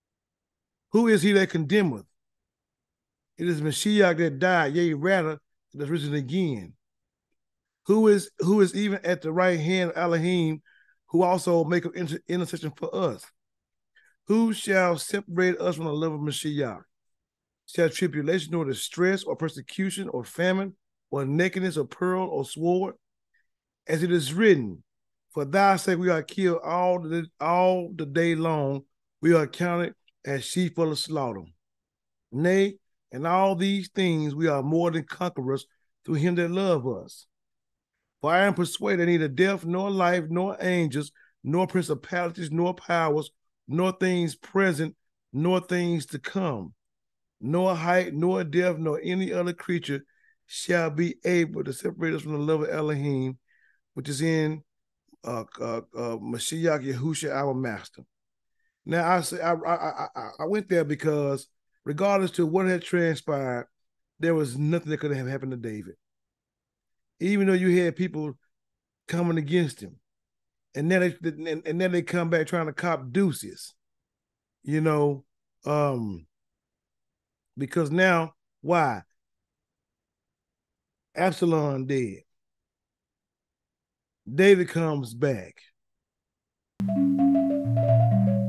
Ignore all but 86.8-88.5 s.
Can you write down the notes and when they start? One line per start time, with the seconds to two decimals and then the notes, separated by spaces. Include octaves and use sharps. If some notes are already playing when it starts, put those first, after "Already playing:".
Already playing: A#2 G3
86.88 E5
86.96 C#4
87.19 C#4 F5
87.35 E5
87.42 C#4
87.50 D5
87.64 A#2
87.77 E5
87.83 D5
87.88 A#2 E5
88.00 F5
88.11 G3 E5
88.27 C#5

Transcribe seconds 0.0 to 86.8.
Who is he that condemneth? It is Mashiach that died, yea, rather, that's risen again. Who is who is even at the right hand of Elohim, who also make an inter- intercession for us? Who shall separate us from the love of Mashiach? Shall tribulation or distress or persecution or famine or nakedness or pearl or sword? As it is written, for thy sake we are killed all the all the day long. We are counted as sheep for the slaughter. Nay, and all these things we are more than conquerors through him that love us. For I am persuaded neither death, nor life, nor angels, nor principalities, nor powers, nor things present, nor things to come, nor height, nor depth, nor any other creature shall be able to separate us from the love of Elohim, which is in uh, uh, uh, Mashiach Yahusha, our master. Now I say I, I I I went there because regardless to what had transpired, there was nothing that could have happened to David. Even though you had people coming against him, and then they and, and then they come back trying to cop deuces, you know, um, because now why? Absalom dead. David comes back.